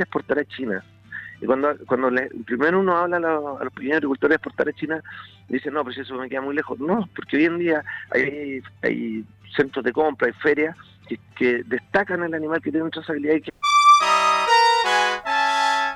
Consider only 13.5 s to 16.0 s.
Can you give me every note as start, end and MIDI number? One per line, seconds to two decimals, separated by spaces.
13.63 13.97 86
14.00 14.45 55
14.00 14.45 64
14.00 14.45 75
14.00 14.45 82
14.00 14.45 87
14.47 14.81 70
14.47 14.81 71
14.47 14.81 82
14.84 15.13 56
14.84 15.13 66
14.84 15.13 71
14.84 15.13 80
15.25 15.89 61
15.25 15.89 76
15.25 15.89 80
15.25 15.89 81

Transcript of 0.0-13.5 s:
exportar a China. Y cuando, cuando primero uno habla a los, a los pequeños agricultores de exportar a China, dicen, no, pues eso me queda muy lejos. No, porque hoy en día hay, hay centros de compra, hay ferias que, destacan el animal que tiene trazabilidad y que